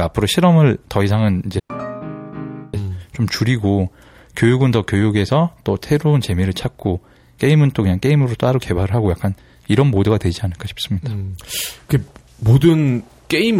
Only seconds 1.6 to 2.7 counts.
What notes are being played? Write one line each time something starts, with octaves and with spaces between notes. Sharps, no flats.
B2 G#3 C4 D5 D6
D#5 D#6
C3 D#3 G#3
C3 D#3 G#3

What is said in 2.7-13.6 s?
음. 좀 줄이고 교육은 더 교육에서 또 새로운 재미를 찾고 게임은 또 그냥 게임으로 따로 개발하고 약간 이런 모드가 되지 않을까 싶습니다. 음, 그 모든 게임